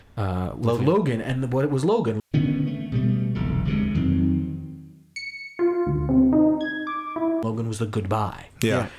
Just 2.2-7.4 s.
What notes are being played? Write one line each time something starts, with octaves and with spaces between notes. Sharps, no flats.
D3 D#3 B3 C#4
A3
B2 G3 A3
F1 B1 E2 D3
D2 C3 G#3
F2 D#3 F#3 C4
C#7
F4
D2
C3
D#4
G#6
D6
E4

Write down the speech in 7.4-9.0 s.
Logan was the goodbye. yeah.